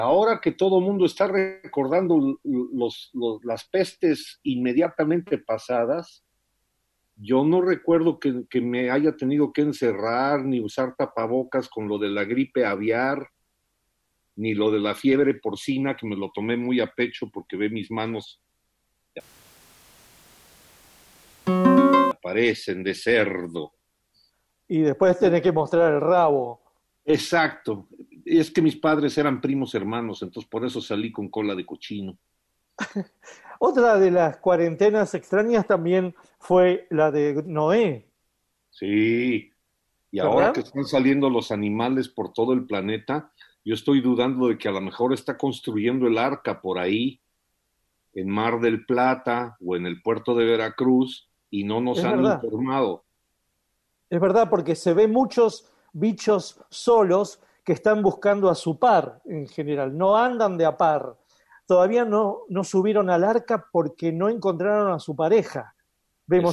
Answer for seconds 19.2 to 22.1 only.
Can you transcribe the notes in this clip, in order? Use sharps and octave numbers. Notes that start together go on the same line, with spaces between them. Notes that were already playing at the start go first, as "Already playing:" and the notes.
F#3
C4
C#4
C5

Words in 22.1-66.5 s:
aparecen de cerdo. Y después tenés que mostrar el rabo. Exacto. Es que mis padres eran primos hermanos, entonces por eso salí con cola de cochino. Otra de las cuarentenas extrañas también fue la de Noé. Sí, y ¿Verdad? ahora que están saliendo los animales por todo el planeta, yo estoy dudando de que a lo mejor está construyendo el arca por ahí, en Mar del Plata o en el puerto de Veracruz, y no nos Es han verdad. informado. Es verdad, porque se ve muchos bichos solos que están buscando a su par en general, no andan de a par. Todavía no, no subieron al arca porque no encontraron a su pareja. Vemos